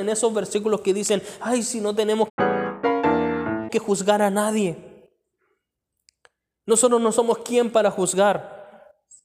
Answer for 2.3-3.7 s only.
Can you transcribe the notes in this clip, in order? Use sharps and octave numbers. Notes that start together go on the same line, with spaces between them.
A1 G3 B3 G#4 C#5 F#5
C#4 A#4 F5 B5
E2 A#3 D4 A5
A2